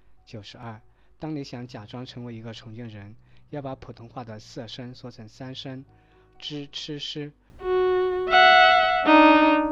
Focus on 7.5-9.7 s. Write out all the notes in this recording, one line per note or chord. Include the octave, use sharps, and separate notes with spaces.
F#4
E5 F#5
D4 D#4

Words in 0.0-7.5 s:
九十二，当你想假装成为一个重庆人，要把普通话的四声说成三声，z、吃、诗，